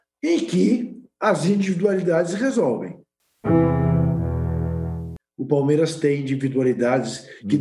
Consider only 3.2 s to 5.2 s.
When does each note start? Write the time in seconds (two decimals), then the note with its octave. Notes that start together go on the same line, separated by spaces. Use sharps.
3.44 E2 C3 E3
4.15 E2 B2